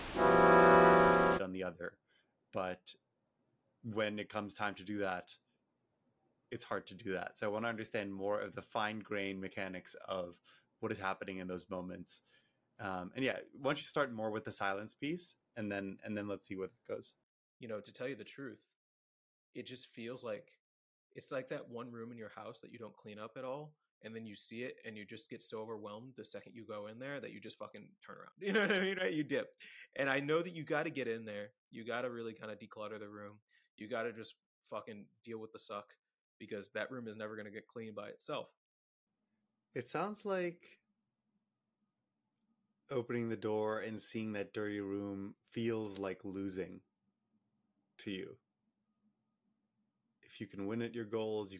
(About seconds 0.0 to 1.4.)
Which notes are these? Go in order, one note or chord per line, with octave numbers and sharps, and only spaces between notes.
F3 G3 B3 C#4 E4 F#4